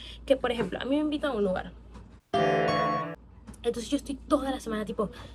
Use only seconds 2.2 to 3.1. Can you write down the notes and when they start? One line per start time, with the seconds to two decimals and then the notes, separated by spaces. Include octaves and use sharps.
2.34 D2 D3 E3 G4 F5
2.68 C#6